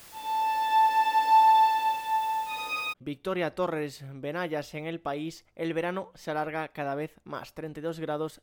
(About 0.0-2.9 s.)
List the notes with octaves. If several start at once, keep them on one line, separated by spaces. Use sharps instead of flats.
A5
D#6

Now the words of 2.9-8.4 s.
Victoria Torres Benayas en el país, el verano se alarga cada vez más, 32 grados